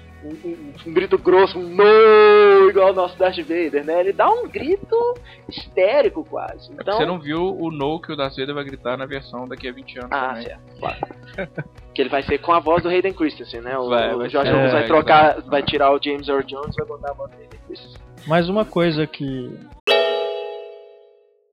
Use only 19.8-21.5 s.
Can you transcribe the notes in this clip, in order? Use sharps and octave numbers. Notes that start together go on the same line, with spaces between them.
G#4 A#4 B4 C#5 E5 G#5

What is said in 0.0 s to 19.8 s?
um, um- um grito grosso, um no, igual o nosso Darth Vader, né? Ele dá um grito histérico quase. É Então, você não viu o no que o Darth Vader vai gritar na versão daqui a 20 anos Ah, também. certo, claro. que ele vai ser com a voz do Hayden Christensen, né? O, Vai, o vai George ser, Lucas vai é, trocar, vai tirar o James Earl Jones e vai botar a voz do Hayden Christensen. Mas uma coisa que,